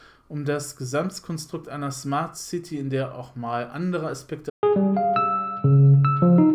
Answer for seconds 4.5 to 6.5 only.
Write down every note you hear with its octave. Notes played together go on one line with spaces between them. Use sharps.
G#4
G3
F5
E6
C#3
E6
F3
D#4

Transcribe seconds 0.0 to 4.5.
um das Gesamtkonstrukt einer Smart City, in der auch mal andere Aspekte